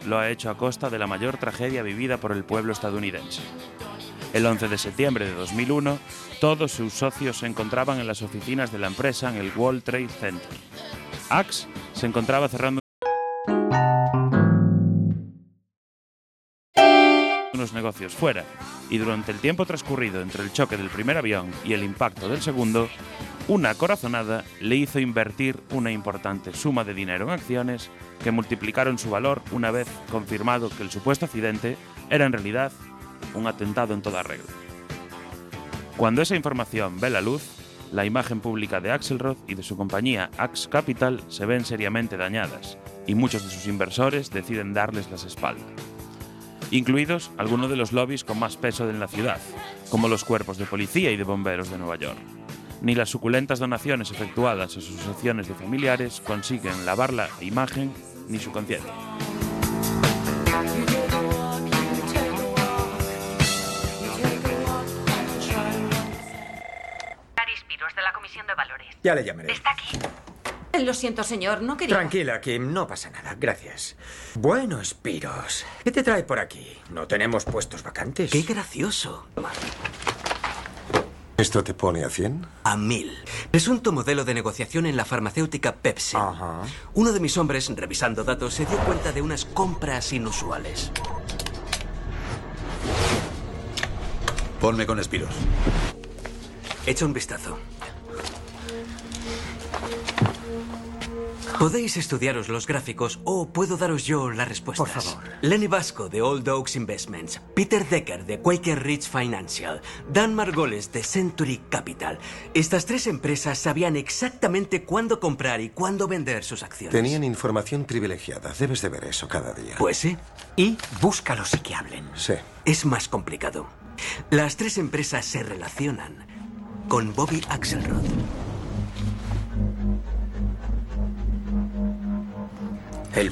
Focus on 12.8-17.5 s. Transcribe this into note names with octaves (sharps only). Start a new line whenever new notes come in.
B4 G#5
G#3 D#4 F4 F#4 G#4
C3 D#5 F#5 A5 A#5
C3
G#2 D#3 E3 F#3 A3 C4
D4 F#4 G4 E5 F5 G5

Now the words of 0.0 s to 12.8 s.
lo ha hecho a costa de la mayor tragedia vivida por el pueblo estadounidense. El 11 de septiembre de 2001, todos sus socios se encontraban en las oficinas de la empresa en el World Trade Center. Axe se encontraba cerrando